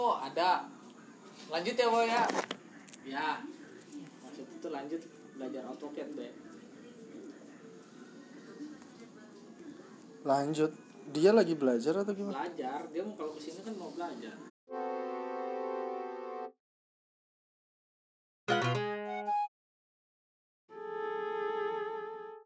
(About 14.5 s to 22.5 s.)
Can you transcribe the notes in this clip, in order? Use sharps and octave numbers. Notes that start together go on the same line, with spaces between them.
B3 C4 F#4 G4 A4 C5
G#3 F4 B4 F#5
B2 F4
G#3 G#4
F#5
G#5
G#4 A4